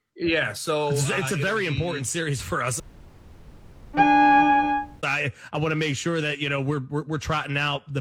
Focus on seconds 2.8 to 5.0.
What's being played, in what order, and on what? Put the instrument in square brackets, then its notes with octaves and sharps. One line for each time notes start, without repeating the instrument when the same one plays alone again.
[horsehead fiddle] D4 G#5